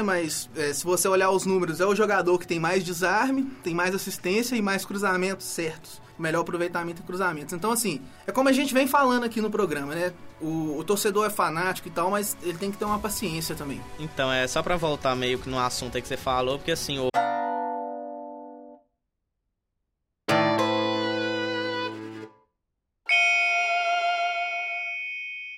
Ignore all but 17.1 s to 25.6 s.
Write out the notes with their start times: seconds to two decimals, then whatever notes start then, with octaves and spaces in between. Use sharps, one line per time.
17.14 B3 D4 F5 A#5
20.29 A2 D#3 B4 D5
20.59 B4 C5
23.09 F5 C#7 D#7 G7